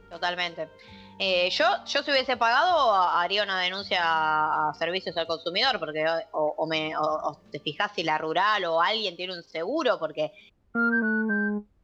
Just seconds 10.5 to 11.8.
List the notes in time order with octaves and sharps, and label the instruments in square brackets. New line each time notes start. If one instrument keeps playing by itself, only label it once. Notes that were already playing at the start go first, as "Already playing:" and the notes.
[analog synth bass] A#3 [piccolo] F6
[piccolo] G6
[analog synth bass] A3 [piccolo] F#6
[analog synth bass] G#3 [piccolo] G6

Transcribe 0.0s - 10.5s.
Totalmente. Eh, yo, yo si hubiese pagado, haría una denuncia a, a servicios al consumidor, porque o, o me, o- o te fijas si la rural o alguien tiene un seguro, porque